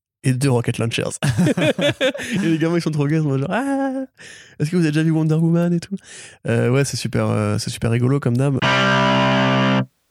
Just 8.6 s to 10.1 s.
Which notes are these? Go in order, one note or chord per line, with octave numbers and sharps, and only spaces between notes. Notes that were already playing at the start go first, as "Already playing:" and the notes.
C3 G3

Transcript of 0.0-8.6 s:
et deux Rocket Launchers. et les gamins ils sont trop gays, ils sont genre ah Est-ce que vous avez déjà vu Wonder Woman et tout? Euh, Ouais, c'est super, euh, c'est super rigolo comme dame.